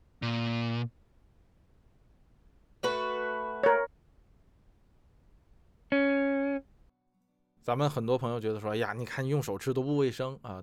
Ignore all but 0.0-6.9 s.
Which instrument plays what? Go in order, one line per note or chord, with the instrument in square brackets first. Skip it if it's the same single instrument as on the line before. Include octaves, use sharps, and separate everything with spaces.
[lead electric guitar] A#2
[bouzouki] A3 F#4 B4
[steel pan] A#4 C#5
[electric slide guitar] C#4